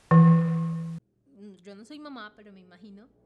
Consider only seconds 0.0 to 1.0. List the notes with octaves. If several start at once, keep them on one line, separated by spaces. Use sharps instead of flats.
E3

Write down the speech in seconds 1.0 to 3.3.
mm, yo no soy mamá, pero me imagino,